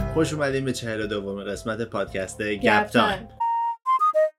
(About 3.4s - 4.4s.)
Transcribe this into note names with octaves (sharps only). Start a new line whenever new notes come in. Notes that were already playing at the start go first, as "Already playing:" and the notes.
Already playing: A#5
C6
D#6
D#5